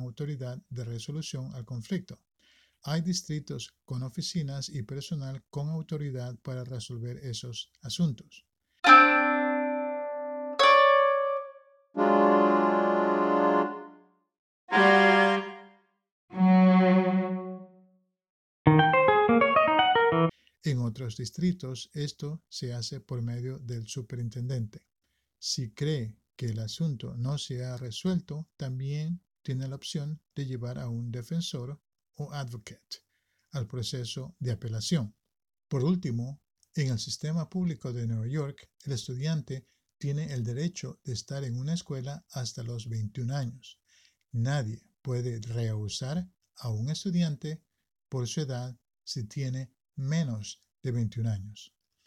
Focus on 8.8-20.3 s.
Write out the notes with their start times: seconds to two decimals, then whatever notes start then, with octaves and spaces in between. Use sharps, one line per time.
8.84 C4 D4 F4
10.59 C#5 D5
11.97 F#3 G#3 D4 F4
14.72 G3 F#4 D5 F5 A#5 C6 G#6
16.35 F#3
18.67 D#3
18.79 G5
18.93 C5
19.08 G#4
19.29 A#3
19.41 C#5
19.56 D#5
19.68 D#4
19.79 F#5
19.95 A#4
20.12 E3